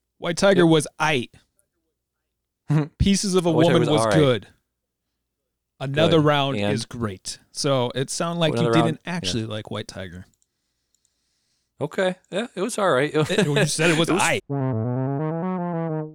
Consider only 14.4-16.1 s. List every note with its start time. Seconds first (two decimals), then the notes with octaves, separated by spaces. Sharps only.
14.49 C#3
14.60 C3
14.73 A2
14.84 B2
14.96 C3
15.07 C#3
15.19 D#3
15.31 E3
15.42 F#3
15.58 F3
15.73 E3
15.89 D#3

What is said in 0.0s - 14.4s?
White Tiger was aight. Pieces of a White Woman was was, alright. good. Another Good. round And- is great. So it sounded like you Another didn't round, actually like White Tiger. Okay, yeah, it was all right. It, When you said it was, aight.